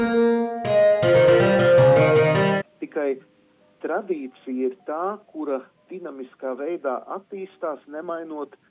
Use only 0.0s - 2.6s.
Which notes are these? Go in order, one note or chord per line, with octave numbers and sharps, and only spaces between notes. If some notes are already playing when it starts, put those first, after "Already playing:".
Already playing: A#3
G#3
F3
D#3
F3
G3
F3
C#3
D#3
D#3
G3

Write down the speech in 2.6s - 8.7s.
Tikai tradīcija ir tā, kura dinamiskā veidā attīstās, nemainot